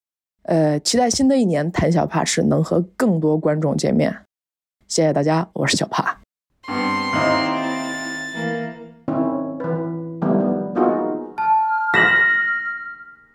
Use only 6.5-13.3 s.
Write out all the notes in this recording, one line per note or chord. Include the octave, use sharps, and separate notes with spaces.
G2 B3 C4 C6
D#2 C4 D#4 E4
A6
E3 A#3
D#3 C4 C#4 E4
E3 B4
D#3 F3 G3 A3 B3 E4
B3
A#3 B3 D#4 F4 F#4 G#4
A5 F6
A#6 B6 E7 F#7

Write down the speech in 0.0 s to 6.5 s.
呃，期待新的一年谈小帕是能和更多观众见面。谢谢大家，我是小帕。